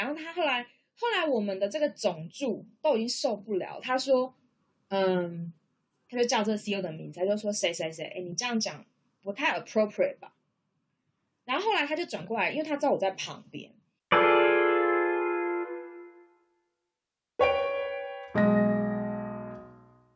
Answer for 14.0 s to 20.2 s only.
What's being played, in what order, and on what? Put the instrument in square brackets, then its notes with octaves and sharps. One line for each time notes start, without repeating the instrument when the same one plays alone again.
[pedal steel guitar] F4 G#4 A4 B4 D5
[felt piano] B4 C#5 G5 D7
B1 G#3 D#5 A#6